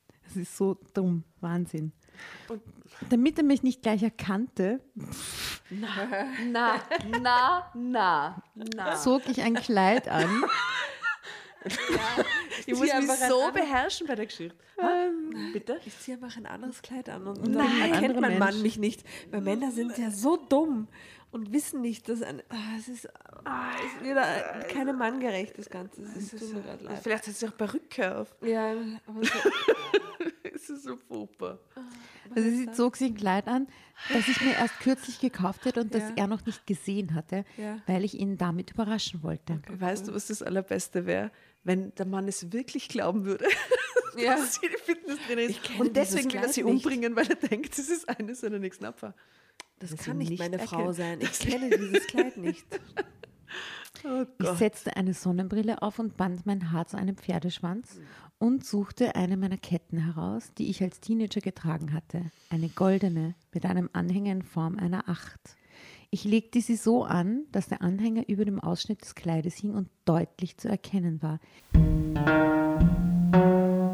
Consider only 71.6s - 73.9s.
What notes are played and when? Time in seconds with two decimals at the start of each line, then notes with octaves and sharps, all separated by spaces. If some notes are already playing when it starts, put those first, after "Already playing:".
71.74 D#3
72.15 D3
72.27 D#3
72.80 F3
73.33 F#3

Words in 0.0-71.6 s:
Das ist so dumm, Wahnsinn. Und damit er mich nicht gleich erkannte, Na, na, na, na. zog ich ein Kleid an. Ich muss mich einfach so beherrschen bei der Geschichte. Bitte? Ich ziehe einfach ein anderes Kleid an und Nein. dann erkennt mein Mensch. Mann mich nicht. Weil Männer sind ja so dumm und wissen nicht, dass ein, ah, es ist, ah, es ist wieder keine manngerecht, das Ganze. Es ist, tut mir gerade leid. Vielleicht hat sie auch Perücke auf. Ja, aber so, Es ist so furchtbar. Also sie zog sich ein Kleid an, das ich mir erst kürzlich gekauft hätte und das Ja. er noch nicht gesehen hatte, Ja. weil ich ihn damit überraschen wollte. Weißt du, was das Allerbeste wäre? Wenn der Mann es wirklich glauben würde, Ja. dass sie die Fitnesstrainer ist. Ich kenne Und deswegen will er sie umbringen, weil er denkt, es ist eines seiner nächsten Opfer. Das dass kann nicht meine Frau erkennt. sein. Ich kenne dieses Kleid nicht. Ich setzte eine Sonnenbrille auf und band mein Haar zu einem Pferdeschwanz und suchte eine meiner Ketten heraus, die ich als Teenager getragen hatte. Eine goldene mit einem Anhänger in Form einer Acht. Ich legte sie so an, dass der Anhänger über dem Ausschnitt des Kleides hing und deutlich zu erkennen war.